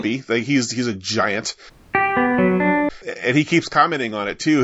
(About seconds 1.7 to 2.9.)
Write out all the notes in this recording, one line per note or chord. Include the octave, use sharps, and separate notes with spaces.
G4
B3
F#3
D4